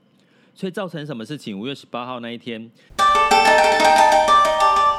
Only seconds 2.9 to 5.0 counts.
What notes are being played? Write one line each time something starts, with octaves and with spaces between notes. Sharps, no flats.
D5 G5
A4
A4 G5
D#4 A5
G5
A4
A5
D#4 G5
D#4 A5
D#4 G5
D5
D#4
G4 A5
D5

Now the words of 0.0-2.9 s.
所以造成什么事情？五月十八号那一天，